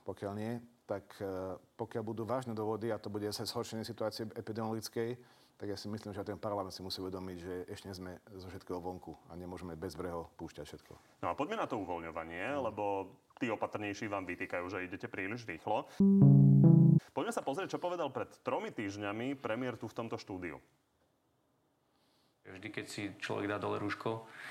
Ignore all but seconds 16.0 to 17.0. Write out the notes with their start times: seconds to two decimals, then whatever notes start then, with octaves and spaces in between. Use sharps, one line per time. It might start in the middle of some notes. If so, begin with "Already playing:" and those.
Already playing: G3
16.22 C#3
16.64 E3